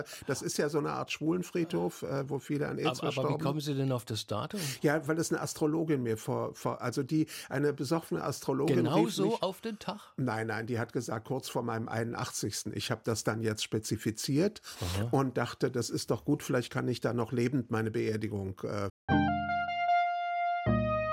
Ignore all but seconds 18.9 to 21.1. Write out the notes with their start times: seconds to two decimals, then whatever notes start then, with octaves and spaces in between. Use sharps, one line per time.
19.09 F2 C3 D#3 G#3 D4 G5
19.28 F5
19.49 F5
19.68 F5
19.88 F5
20.66 C2 A#2 G3 A#3 D#5